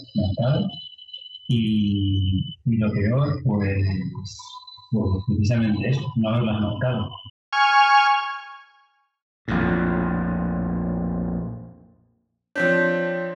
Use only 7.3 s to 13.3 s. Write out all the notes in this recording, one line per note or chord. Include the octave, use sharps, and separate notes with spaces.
G#5 C#6 F6
A#1 F2 A2
F3 C4 D4 C#5 G6 B6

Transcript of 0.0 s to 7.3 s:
marcado. Y, y lo peor, pues, pues precisamente eso, no haberlas marcado.